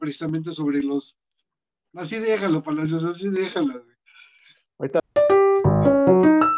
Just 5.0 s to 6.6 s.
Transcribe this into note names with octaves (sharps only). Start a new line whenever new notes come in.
D5
G4
G#1
C#4
F#3
D#4
E6